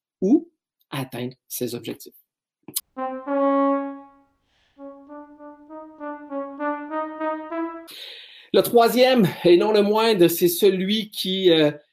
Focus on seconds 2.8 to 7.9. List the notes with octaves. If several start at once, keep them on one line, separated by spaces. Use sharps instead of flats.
C4
C#4
C#4
D4
D4
D#4
D4
C#4
D4
D#4
D#4
E4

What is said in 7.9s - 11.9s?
Le troisième, et non le moindre, c'est celui qui, euh,